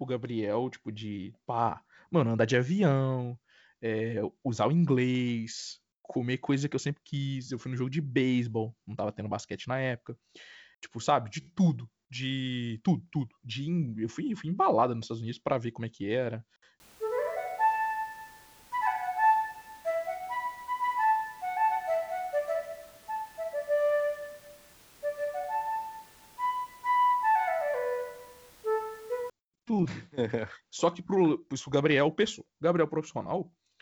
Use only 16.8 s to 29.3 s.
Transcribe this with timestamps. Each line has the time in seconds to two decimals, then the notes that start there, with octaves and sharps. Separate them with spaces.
17.00 A4
17.10 B4
17.18 D5
17.26 E5
17.36 F#5
17.58 A5
18.72 B5
18.81 A5
18.86 F#5
19.02 F#5
19.16 A5
19.84 E5
20.06 F#5
20.29 B5
20.67 B5
20.81 B5
20.97 A5
21.41 F#5
21.56 A5
21.70 F#5
21.87 E5
22.10 F#5
22.32 D5
22.47 E5
23.08 A5
23.37 E5
23.52 D5
23.68 D5
25.02 D5
25.17 D5
25.33 F#5
25.48 A5
26.38 B5
26.83 B5
27.22 A5
27.35 F#5
27.47 E5
27.60 D5
27.73 B4
28.64 A4
29.09 B4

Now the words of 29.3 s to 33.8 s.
Tudo. Só que pro, pro Gabriel pessoa. Gabriel profissional,